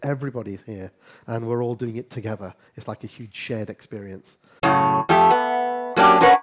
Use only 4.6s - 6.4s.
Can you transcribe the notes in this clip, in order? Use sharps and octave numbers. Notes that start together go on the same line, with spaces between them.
F#2 A2 C#3 C#5
F2 A3 G4 E5
B3
F#3 A#3 C#4 D4 G4
C#4 A#4 B4 C#5 F#5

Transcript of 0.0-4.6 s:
Everybody's here, and we're all doing it together. It's like a huge shared experience.